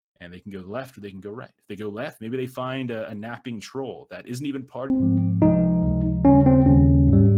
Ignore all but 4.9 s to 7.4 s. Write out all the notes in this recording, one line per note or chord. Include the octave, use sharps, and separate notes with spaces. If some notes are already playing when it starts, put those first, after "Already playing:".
Already playing: C4
G#2 F3 G#3
C#2 C3 F3 G#3 D#4
C#2 C3 F3 G#3
D#2 C#3 G3 C#4
C4
D#2 C#3 G3 C#4
G#2
G3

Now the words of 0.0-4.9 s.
and they can go left or they can go right. If they go left, maybe they find a, a, napping troll that isn't even part